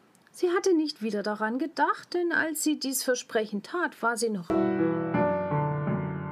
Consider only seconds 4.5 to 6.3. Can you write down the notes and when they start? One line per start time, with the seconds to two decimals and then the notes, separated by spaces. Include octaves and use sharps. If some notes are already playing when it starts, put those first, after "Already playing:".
Already playing: G2 E4 F#4
4.78 E3
5.14 F#2 D4
5.51 D3
5.87 F#2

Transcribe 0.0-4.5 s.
Sie hatte nicht wieder daran gedacht, denn als sie dies Versprechen tat, war sie noch